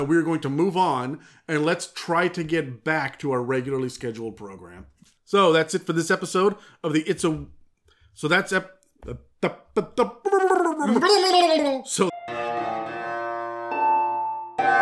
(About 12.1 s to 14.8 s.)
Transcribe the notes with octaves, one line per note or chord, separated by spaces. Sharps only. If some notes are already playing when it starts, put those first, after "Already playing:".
Already playing: F5
A#2
A2
A#2
A5
A#2 G5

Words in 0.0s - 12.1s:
then we're going to move on and let's try to get back to our regularly scheduled program. So that's it for this episode of the It's a. So that's ep- so